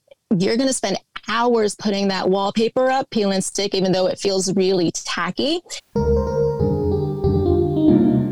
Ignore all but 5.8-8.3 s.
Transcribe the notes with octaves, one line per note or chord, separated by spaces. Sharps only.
D2 D3 G#3 A#4
C5
A#4
F2 D3 G3 D4 G#4
G4
F2 D3 G3 D4 G4
F4
D#4
C3 G3 A#3 D4 F4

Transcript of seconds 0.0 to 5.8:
you're going to spend hours putting that wallpaper up, peel and stick, even though it feels really tacky,